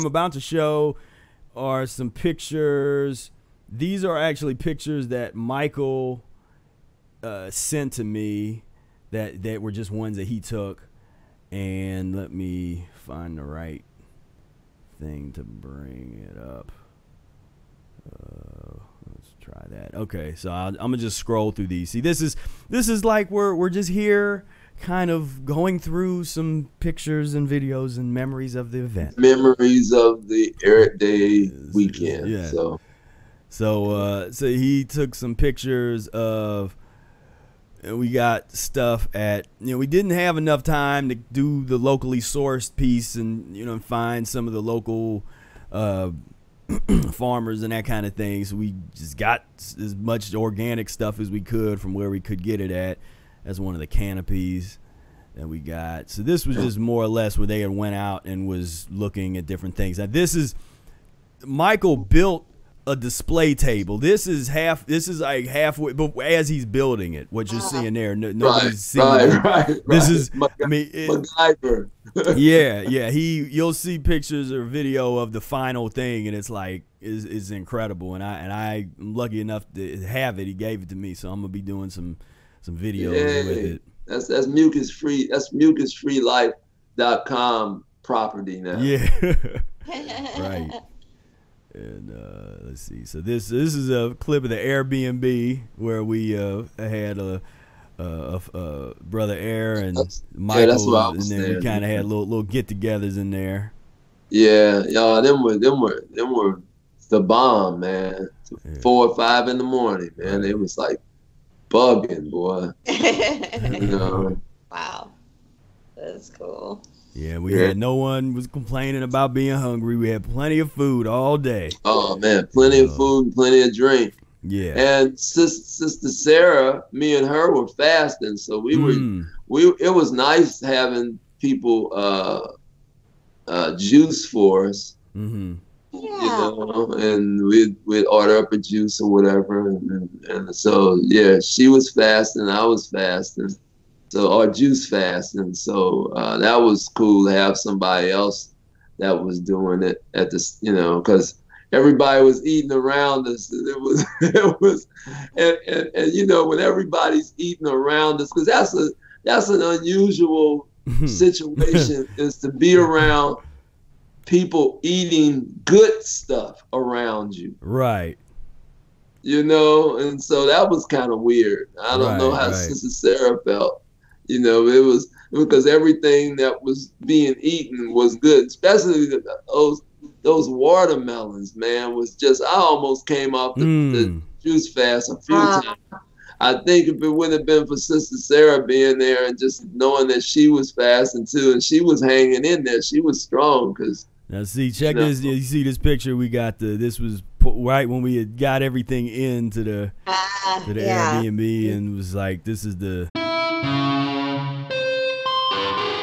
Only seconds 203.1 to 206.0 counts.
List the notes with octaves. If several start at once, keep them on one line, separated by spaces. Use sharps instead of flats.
E4
C#3
C5
C6
G4 B4
G4 G#4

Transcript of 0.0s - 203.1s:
I'm about to show are some pictures. These are actually pictures that Michael uh, sent to me. That that were just ones that he took. And let me find the right thing to bring it up. Uh, let's try that. Okay, so I'll, I'm gonna just scroll through these. See, this is this is like we're we're just here, kind of going through some pictures and videos and memories of the event. memories of the Ehret Day weekend. Yeah. So So uh, so he took some pictures of. And we got stuff at you know we didn't have enough time to do the locally sourced piece and you know find some of the local uh, farmers and that kind of thing. So we just got as much organic stuff as we could from where we could get it at. As one of the canopies that we got. So this was just more or less where they had went out and was looking at different things. Now this is Michael built a display table. This is half. This is like halfway, but as he's building it, what you're seeing there, no, right, nobody's seeing. right, it. right, This is. Mac- I mean, it- MacGyver. yeah, yeah. He, you'll see pictures or video of the final thing, and it's like is is incredible. And I and I'm lucky enough to have it. He gave it to me, so I'm gonna be doing some some videos with it. That's that's mucus free. That's mucusfreelife.com property now. Yeah. right. And uh, let's see. So this this is a clip of the Airbnb where we uh, had a, a, a, a brother Air and That's- Michael, that's and was then we kind of had little little get-togethers in there. Yeah, y'all, them were them were them were the bomb, man. Yeah. Four or five in the morning, man. It was like bugging, boy. You know. wow, that's cool. Yeah, we Yeah. had no one was complaining about being hungry. We had plenty of food all day. Oh man, plenty of Uh, food, plenty of drink. Yeah. And sis, sister Sarah, me and her were fasting, so we were Mm. we it was nice having people uh, uh, juice for us Mm-hmm. you know, and we'd we'd order up a juice or whatever, and, and, and so yeah, she was fasting, I was fasting, so or juice fasting, so uh, that was cool to have somebody else that was doing it at this, you know, because everybody was eating around us, and it was it was, and, and and you know when everybody's eating around us, because that's a that's an unusual Hmm. situation is to be around people eating good stuff around you, right. you know, and so that was kind of weird. I don't know how right. Sister Sarah felt. You know, it was because everything that was being eaten was good, especially the, those those watermelons. Man, was just I almost came off the, the Mm. juice fast a few Ah. times. I think if it wouldn't have been for Sister Sarah being there and just knowing that she was fasting too, and she was hanging in there, she was strong because Now see, check know. this. You see this picture? We got the. This was right when we had got everything into the Ah, to the yeah. Airbnb and was like, this is the